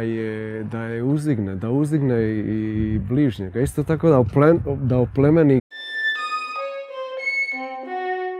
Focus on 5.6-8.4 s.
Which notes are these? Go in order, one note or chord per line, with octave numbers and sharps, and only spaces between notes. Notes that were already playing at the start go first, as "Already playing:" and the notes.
A6
D#6
C#5
C5
C#7
C4
F#4